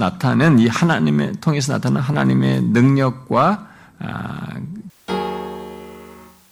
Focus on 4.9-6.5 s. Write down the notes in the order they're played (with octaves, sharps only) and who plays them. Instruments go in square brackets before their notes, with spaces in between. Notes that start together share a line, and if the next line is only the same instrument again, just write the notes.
[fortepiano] D#2 F#3 G#5 [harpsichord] G#4 A#4